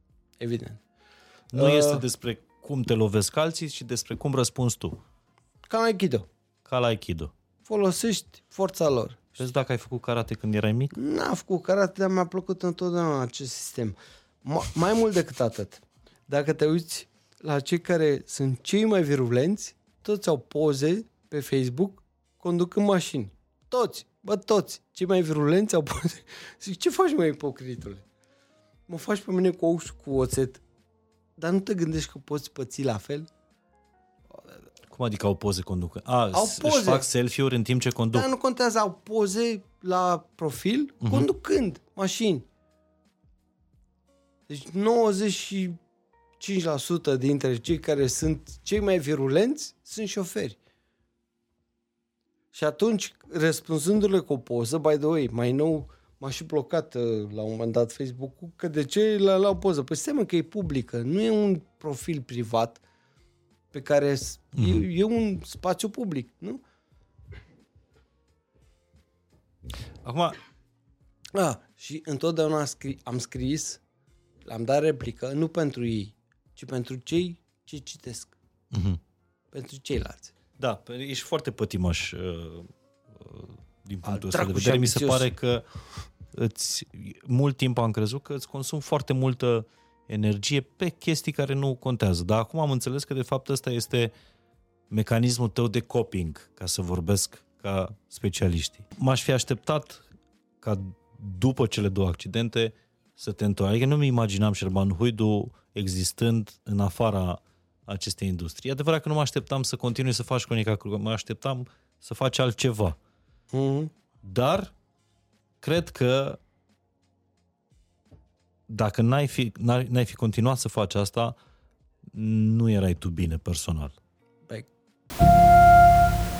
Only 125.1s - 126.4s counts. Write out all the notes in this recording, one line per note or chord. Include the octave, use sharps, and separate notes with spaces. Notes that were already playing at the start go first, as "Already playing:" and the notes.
G#1 C#2 F3 F5